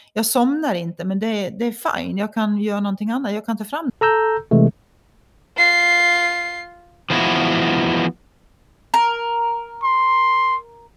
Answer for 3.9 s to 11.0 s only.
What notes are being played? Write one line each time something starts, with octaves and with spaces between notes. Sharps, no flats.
A4 A#5 E6 G6
C3 E3 G#3 A3
F4 C7
E3 F3 G#3 B3 E4 F#4
A#4
C6